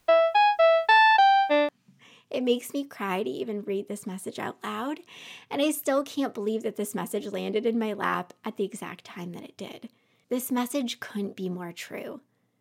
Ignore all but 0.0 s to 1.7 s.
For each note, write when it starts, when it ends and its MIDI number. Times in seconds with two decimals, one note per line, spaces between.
0.09 0.27 76
0.35 0.50 80
0.59 0.79 76
0.89 1.17 81
1.18 1.45 79
1.50 1.65 62